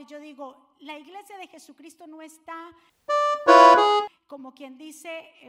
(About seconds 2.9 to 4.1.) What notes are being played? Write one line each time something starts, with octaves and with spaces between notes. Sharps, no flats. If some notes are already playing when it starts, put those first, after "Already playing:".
D5
E4 F4 B4 C#5
G#4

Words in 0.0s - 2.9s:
y yo digo, la iglesia de Jesucristo no está